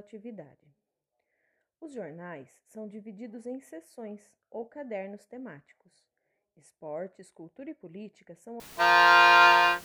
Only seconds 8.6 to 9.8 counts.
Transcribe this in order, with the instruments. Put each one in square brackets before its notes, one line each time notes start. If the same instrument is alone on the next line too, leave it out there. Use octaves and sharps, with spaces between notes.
[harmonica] F3 F4 A#4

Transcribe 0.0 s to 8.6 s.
atividade. Os jornais são divididos em seções ou cadernos temáticos. Esportes, cultura e política são